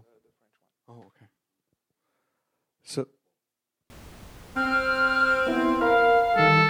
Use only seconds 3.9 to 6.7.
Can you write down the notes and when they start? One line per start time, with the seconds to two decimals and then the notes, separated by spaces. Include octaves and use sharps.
4.56 C4 F6
5.47 B3 E4
5.81 A#4 F5 B5 F6
6.36 D#3 G3 A4